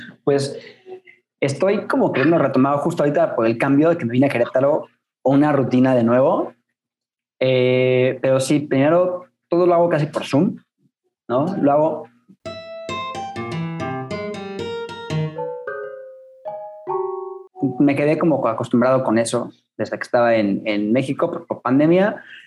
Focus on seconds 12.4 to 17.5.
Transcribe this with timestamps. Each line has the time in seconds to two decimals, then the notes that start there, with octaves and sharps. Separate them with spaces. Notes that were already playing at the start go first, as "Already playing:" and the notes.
12.46 E5
12.89 C5
13.15 G5
13.36 A#2
13.52 E3
13.80 C3
14.11 G#3
14.34 G3
14.59 A#4
14.89 A#4
15.10 D#3
15.36 B4 C#5 A5
15.67 G#4 C5 C#5 D#6 F#6 G6
15.83 C5
16.45 D#5 G#5
16.87 F#4 G4 G5 A5 A#5 C#6